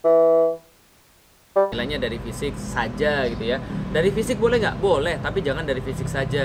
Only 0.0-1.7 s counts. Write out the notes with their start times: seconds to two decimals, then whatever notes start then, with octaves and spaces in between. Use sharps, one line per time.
0.05 E3
1.56 G3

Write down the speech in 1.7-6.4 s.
Nilainya dari fisik saja gitu ya. Dari fisik boleh nggak? Boleh, tapi jangan dari fisik saja